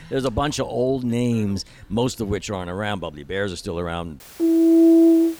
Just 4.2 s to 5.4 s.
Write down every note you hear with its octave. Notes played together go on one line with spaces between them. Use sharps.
E4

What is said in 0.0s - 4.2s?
There's a bunch of old names, most of which aren't around. Bubbly bears are still around.